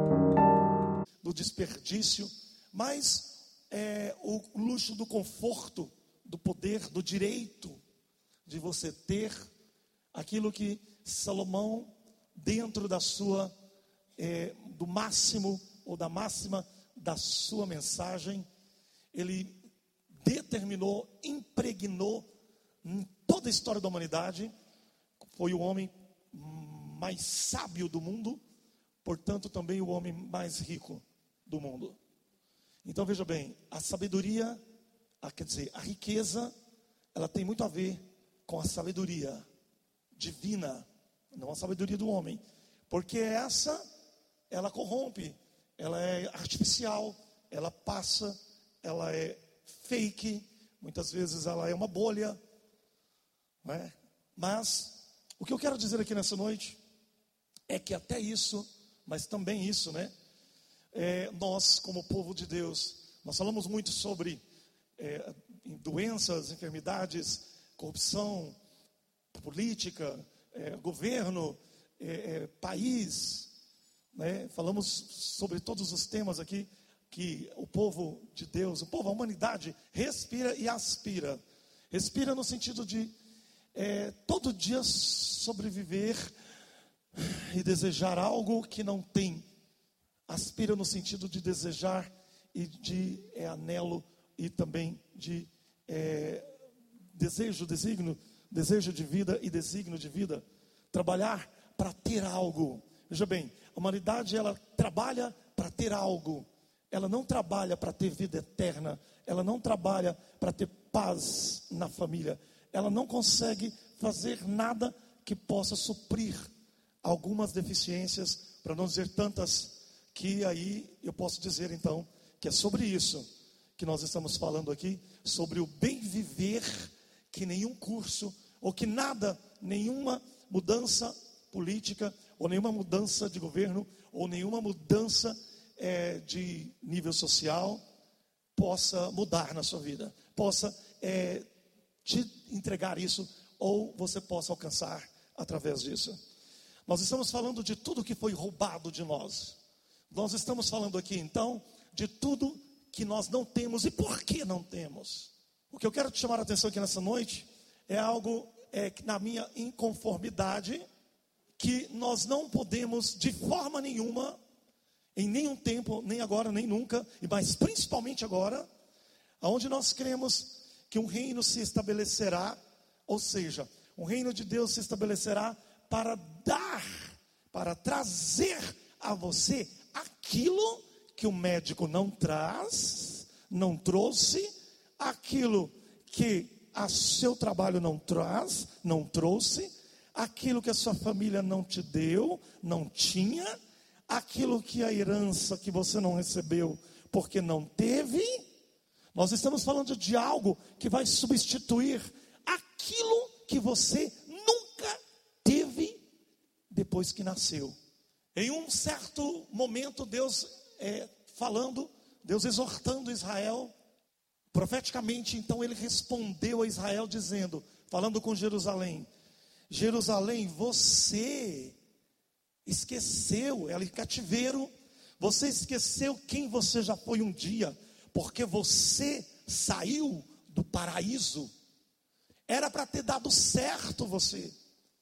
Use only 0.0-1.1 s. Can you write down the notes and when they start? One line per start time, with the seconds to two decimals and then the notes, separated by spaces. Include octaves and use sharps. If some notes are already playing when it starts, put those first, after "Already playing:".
Already playing: D#3 G3
0.11 F#2
0.37 G3 A5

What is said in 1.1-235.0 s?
do desperdício, mas é o luxo do conforto, do poder, do direito de você ter aquilo que Salomão, dentro da sua, é, do máximo ou da máxima da sua mensagem, ele determinou, impregnou em toda a história da humanidade, foi o homem mais sábio do mundo, portanto também o homem mais rico do mundo. Então veja bem, a sabedoria, a, quer dizer, a riqueza, ela tem muito a ver com a sabedoria divina, não a sabedoria do homem, porque essa ela corrompe, ela é artificial, ela passa, ela é fake, muitas vezes ela é uma bolha. Não é? Mas o que eu quero dizer aqui nessa noite é que até isso, mas também isso, né? É, nós, como povo de Deus, nós falamos muito sobre é, doenças, enfermidades, corrupção, política, é, governo, é, é, país, né? Falamos sobre todos os temas aqui que o povo de Deus, o povo, a humanidade, respira e aspira. Respira no sentido de é, todo dia sobreviver e desejar algo que não tem. Aspira no sentido de desejar e de é, anelo e também de é, desejo, designo, desejo de vida e designo de vida. Trabalhar para ter algo. Veja bem, a humanidade ela trabalha para ter algo. Ela não trabalha para ter vida eterna. Ela não trabalha para ter paz na família. Ela não consegue fazer nada que possa suprir algumas deficiências, para não dizer tantas, que aí eu posso dizer então que é sobre isso que nós estamos falando aqui, sobre o bem viver que nenhum curso ou que nada, nenhuma mudança política, ou nenhuma mudança de governo, ou nenhuma mudança é, de nível social possa mudar na sua vida, possa é, te entregar isso, ou você possa alcançar através disso. Nós estamos falando de tudo que foi roubado de nós. Nós estamos falando aqui então de tudo que nós não temos e por que não temos. O que eu quero te chamar a atenção aqui nessa noite é algo é, na minha inconformidade que nós não podemos de forma nenhuma, em nenhum tempo, nem agora, nem nunca, e mas principalmente agora, aonde nós cremos que um reino se estabelecerá, ou seja, um reino de Deus se estabelecerá para dar, para trazer a você aquilo que o médico não traz, não trouxe, aquilo que a seu trabalho não traz, não trouxe, aquilo que a sua família não te deu, não tinha, aquilo que a herança que você não recebeu porque não teve, Nós estamos falando de algo que vai substituir aquilo que você nunca teve depois que nasceu. Em um certo momento, Deus é, falando, Deus exortando Israel, profeticamente, então ele respondeu a Israel dizendo, falando com Jerusalém: Jerusalém, você esqueceu, ela em cativeiro, você esqueceu quem você já foi um dia, porque você saiu do paraíso. Era para ter dado certo você.